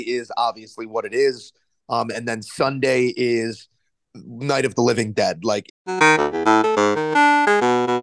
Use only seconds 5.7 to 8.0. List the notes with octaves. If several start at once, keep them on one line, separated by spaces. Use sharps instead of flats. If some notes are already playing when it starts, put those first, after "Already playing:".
F#3
D#3
D2
E2
A2
A3
G#2
D#3
D4
G#3
B2
B2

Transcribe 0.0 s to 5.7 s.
is obviously what it is. Um, and then Sunday is Night of the Living Dead. Like